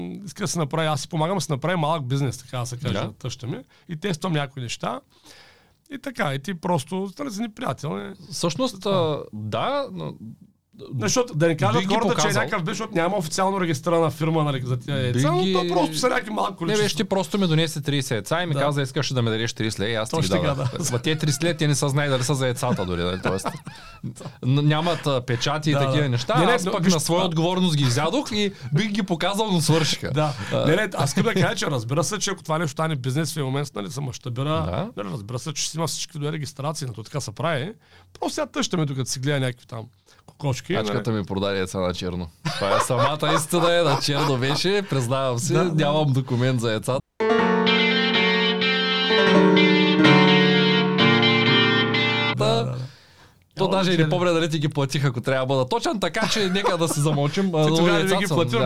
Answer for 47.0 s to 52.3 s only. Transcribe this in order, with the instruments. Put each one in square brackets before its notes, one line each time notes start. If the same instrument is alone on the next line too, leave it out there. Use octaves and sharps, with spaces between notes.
[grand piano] A3
A#3
F#3 A3
[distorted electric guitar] C4
D4
C4
[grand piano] F#3 A3 [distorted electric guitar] A#3
[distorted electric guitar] C4
[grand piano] A3
G3
F#3
D#3 G3
[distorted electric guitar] D4
[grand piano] D#3
[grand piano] D3 F#3 [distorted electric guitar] C4
[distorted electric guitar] A#3
[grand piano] A#2 D3 [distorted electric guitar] A#3
[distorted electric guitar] C4
[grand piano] A2 C3 [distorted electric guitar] C4
[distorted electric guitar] D4